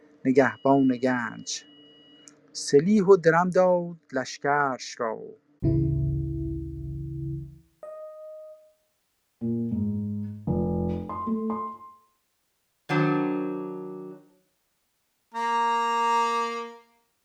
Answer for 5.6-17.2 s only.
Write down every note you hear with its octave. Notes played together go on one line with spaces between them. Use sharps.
A1 D2 C#3 E3 E4
D#5
A#2
G#2
F1
C6
A3
C6
D#3 F#3 D4 C5
A#3 A#5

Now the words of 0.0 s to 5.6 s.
نگهبان گنج. سلیح و درم داد لشکرش را.